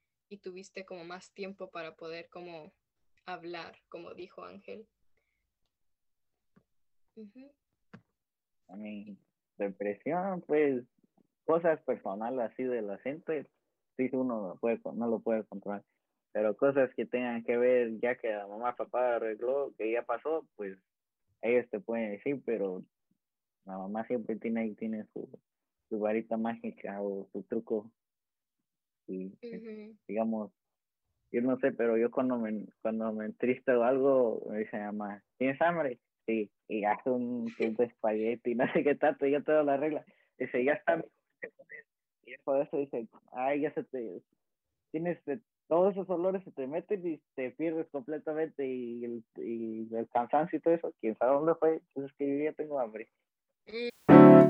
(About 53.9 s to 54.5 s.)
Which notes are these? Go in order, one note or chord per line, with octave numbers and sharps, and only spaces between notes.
D3 F#3 A3 C4 E4